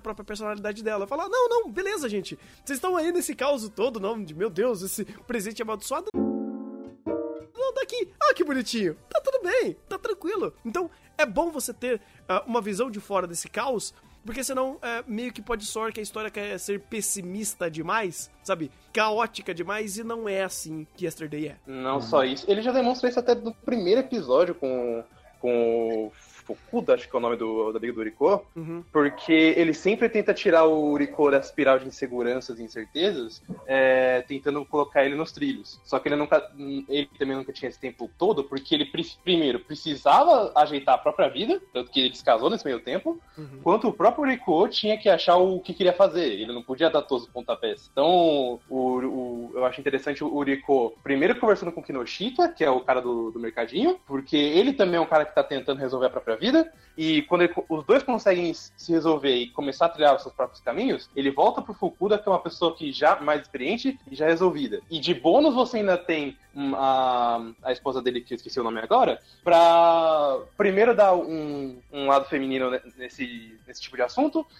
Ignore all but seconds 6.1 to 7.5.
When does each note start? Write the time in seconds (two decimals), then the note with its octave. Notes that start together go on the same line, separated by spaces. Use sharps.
6.14 A3 C4 C#4 F4
7.06 D#4 E4 A#4 D5